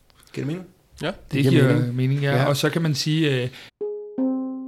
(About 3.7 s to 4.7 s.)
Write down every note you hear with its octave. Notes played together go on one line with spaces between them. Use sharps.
G#4
C4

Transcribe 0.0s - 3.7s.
Giver det mening? Ja, det, det giver, giver mening. mening ja. ja. Og så kan man sige, øh,